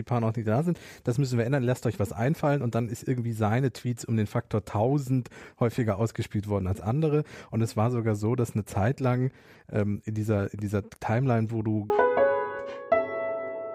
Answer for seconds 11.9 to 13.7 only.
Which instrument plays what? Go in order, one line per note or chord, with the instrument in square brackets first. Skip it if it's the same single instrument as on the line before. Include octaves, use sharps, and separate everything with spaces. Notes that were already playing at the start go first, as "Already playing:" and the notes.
Already playing: [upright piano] G#4
B4
C#5
E5